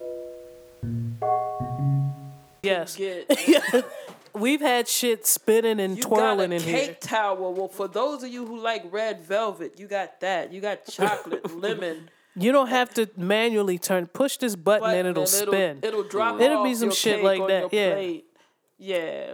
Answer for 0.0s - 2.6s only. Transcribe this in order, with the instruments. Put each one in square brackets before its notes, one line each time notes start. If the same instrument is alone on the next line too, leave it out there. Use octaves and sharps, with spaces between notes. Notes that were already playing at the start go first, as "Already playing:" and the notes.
Already playing: [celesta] F4 B4 D#5
[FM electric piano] A#2
[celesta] G#4 D#5 F#5 C#6
[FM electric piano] B2
C#3